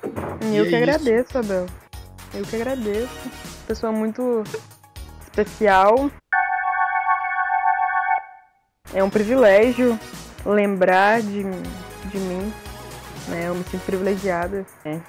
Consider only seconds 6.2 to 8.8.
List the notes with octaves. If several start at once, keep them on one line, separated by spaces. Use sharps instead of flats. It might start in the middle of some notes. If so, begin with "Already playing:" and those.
F#5 G5 A5 C#6